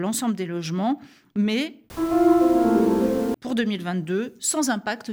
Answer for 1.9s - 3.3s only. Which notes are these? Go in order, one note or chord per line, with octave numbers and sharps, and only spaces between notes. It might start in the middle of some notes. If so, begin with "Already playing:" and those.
E4
F4
E4
C4
A#3
A3
G3
A3
C4
A#3